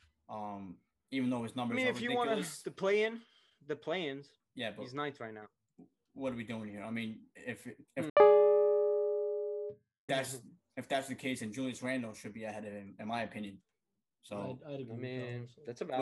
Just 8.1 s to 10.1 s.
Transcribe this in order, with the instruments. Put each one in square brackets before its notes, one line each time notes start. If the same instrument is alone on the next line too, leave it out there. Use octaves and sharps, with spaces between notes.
[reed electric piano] G#4 D5